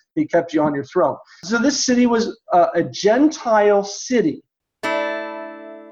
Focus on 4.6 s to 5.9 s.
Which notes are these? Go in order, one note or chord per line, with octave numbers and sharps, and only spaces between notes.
A3 D4 E4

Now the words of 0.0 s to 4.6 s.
he kept you on your throne. So this city was a, a Gentile city.